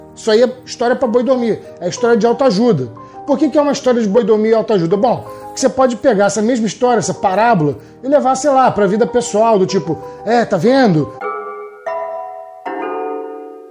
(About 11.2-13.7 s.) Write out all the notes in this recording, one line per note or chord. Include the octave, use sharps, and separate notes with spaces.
G#4 A#4 B4 G5
E5 F#5 B5
D4 E4 G4 C5 F#5 A#5
D4 F#4 A4 C5